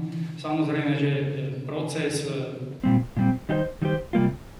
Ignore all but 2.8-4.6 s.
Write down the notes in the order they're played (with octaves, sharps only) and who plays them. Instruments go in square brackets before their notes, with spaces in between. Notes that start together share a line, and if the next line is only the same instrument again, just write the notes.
[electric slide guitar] A#2 G3 C4
A#2 G3 C4
D#3 G3 D#4 G4 C5
D#3 G3 D#4 G4 C5
C3 G3 A#3 F4